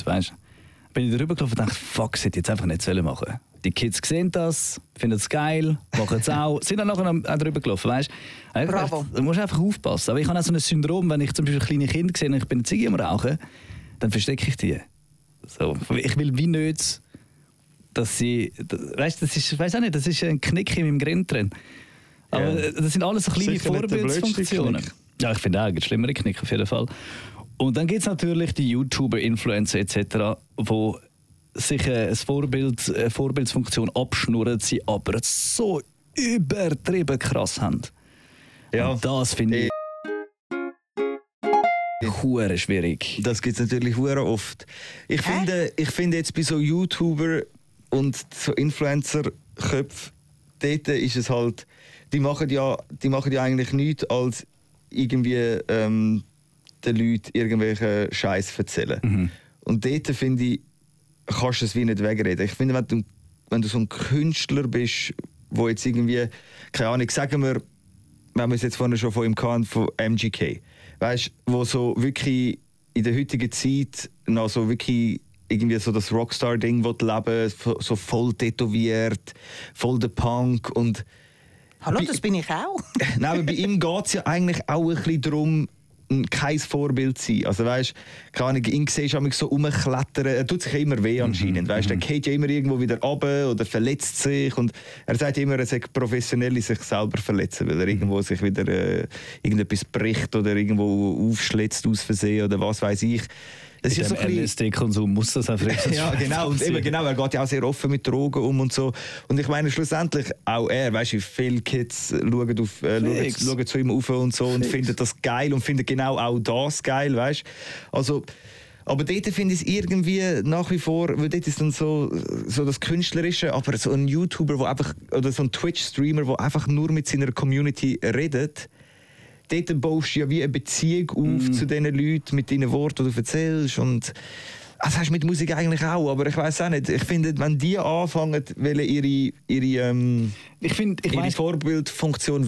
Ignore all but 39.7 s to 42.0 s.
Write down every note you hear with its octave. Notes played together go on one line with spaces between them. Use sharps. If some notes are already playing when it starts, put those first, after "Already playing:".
Already playing: D#5
D#4 G#4
C#4 F4
C#4 F4 G#4
C#4 F4 G#4 F5
G#5
F5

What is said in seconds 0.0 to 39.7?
Weißt? Bin ich drüber gelaufen und dachte, fuck, das hätte ich jetzt einfach nicht sollen machen Die Kids sehen das, finden es geil, machen es auch, sind dann nachher auch drüber gelaufen. Weißt? Einfach- Bravo. Du musst einfach aufpassen. Aber ich habe auch so ein Syndrom, wenn ich zum Beispiel kleine Kinder sehe und ich bin eine Ziege am Rauchen, dann verstecke ich die. So. Ich will wie nicht dass sie, weißt, das ist, weiß auch nicht, das ist ein Knick in meinem Grin drin. Aber Ja. äh, das sind alles so kleine Vorbildsfunktionen. Ja, ich finde auch, ein schlimmere Knick auf jeden Fall. Und dann gibt es natürlich die YouTuber, Influencer etc., wo sich äh, ein Vorbild, eine Vorbildsfunktion abschnurren, sie aber so übertrieben krass haben. Ja. Und das finde Eh.